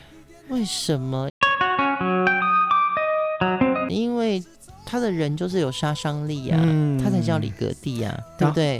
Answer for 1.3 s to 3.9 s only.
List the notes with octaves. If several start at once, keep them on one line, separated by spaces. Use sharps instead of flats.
C#5
F#4
C#4
F#3
G5
D#6
D6
D#5
F#3
C4
D#5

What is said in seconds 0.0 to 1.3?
为什么？